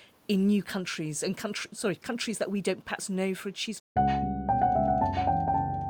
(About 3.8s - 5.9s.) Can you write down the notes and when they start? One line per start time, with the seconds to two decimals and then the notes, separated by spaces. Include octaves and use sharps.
3.96 C#2 F#5
4.22 G3
4.49 B2 G5
4.62 F#5
4.75 C#2 E5
4.88 F#5
5.01 F#2 A5
5.17 F#5
5.27 E3 G5
5.48 G5
5.54 C#3 A5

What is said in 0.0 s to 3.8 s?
in new countries and country, sorry, countries that we don't perhaps know for a cheese